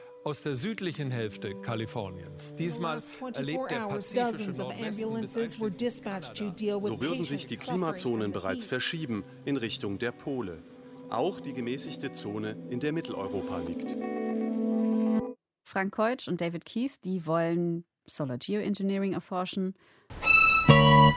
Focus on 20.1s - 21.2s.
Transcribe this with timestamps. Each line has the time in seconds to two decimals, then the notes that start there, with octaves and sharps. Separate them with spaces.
20.25 E6
20.69 D2 A#4 C#5 B5